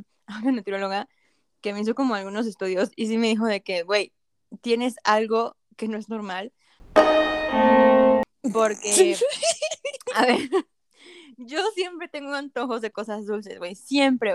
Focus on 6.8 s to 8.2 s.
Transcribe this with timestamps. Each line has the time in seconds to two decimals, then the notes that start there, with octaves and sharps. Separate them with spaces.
6.96 D#4 D#5 F#5 A#5
7.52 A3 A#3 C4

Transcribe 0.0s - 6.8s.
a una nutrióloga que me hizo como algunos estudios y sí me dijo de que, güey, tienes algo que no es normal.